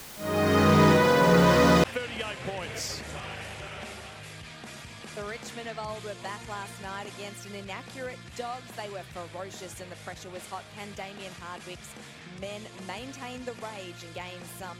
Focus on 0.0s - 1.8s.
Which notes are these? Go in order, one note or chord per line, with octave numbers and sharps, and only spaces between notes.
F#2 D#3 G#3 D#5
B4
D#2 C#3 F3
D#5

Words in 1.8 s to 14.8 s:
38 points. The Richmond of old were back last night against an inaccurate Dogs. They were ferocious and the pressure was hot. Can Damien Hardwick's men maintain the rage and gain some